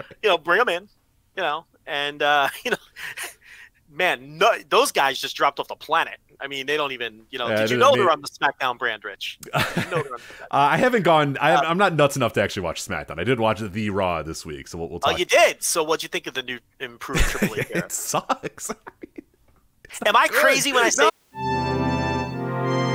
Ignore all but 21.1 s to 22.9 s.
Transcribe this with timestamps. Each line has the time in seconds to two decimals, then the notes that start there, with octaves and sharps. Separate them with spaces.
21.34 E2 C3 G3 A5
21.77 A5
22.21 C3 F3 A#3
22.63 C6